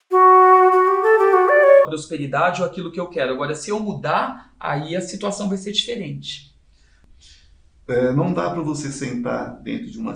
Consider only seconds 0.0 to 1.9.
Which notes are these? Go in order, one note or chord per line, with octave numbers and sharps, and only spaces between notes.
F#4
F#4
G4
A4
G4
F#4
D5
C#5